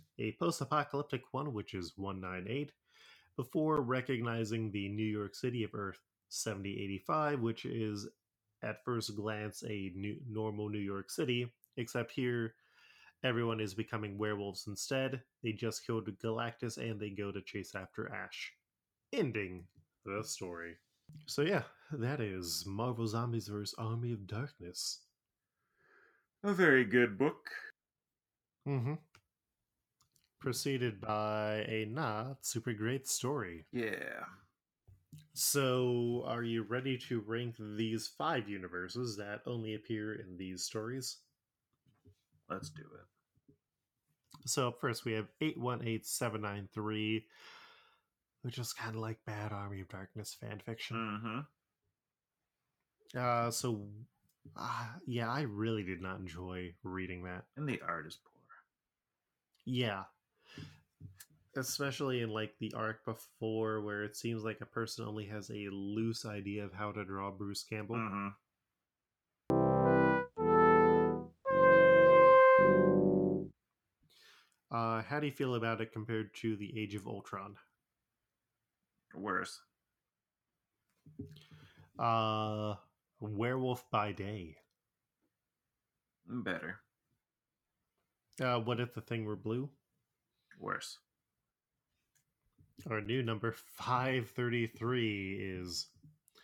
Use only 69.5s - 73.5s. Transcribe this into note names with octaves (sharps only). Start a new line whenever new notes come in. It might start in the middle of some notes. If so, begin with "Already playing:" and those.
Already playing: C2 C3 E3 G3 C4
B4
E2 B2 G3 B3 A4
F#1 F#2 E3 C5
G1 G2 F#3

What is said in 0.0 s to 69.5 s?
a post apocalyptic one, which is 198, before recognizing the New York City of Earth 7085, which is at first glance a new, normal New York City, except here everyone is becoming werewolves instead. They just killed Galactus and they go to chase after Ash. Ending the story. So yeah, that is Marvel Zombies vs. Army of Darkness. A very good book. Mm-hmm. Preceded by a not super great story. Yeah. So, are you ready to rank these five universes that only appear in these stories? Let's do it. So, first, we have 818793, which is kind of like bad Army of Darkness fan fiction. Mm-hmm. Uh, so, uh, yeah, I really did not enjoy reading that. And the art is poor. Yeah. Especially in like the arc before where it seems like a person only has a loose idea of how to draw Bruce Campbell. Mm-hmm.